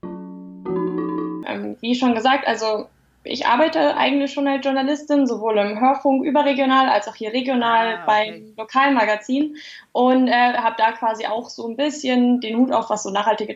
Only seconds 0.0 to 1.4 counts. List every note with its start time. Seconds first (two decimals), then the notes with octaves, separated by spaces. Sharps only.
0.03 F#3 C#4 F4
0.65 F3 A#3 C#4 F#4
0.76 D#4
0.87 D#4
0.98 F4
1.09 D#4
1.18 F4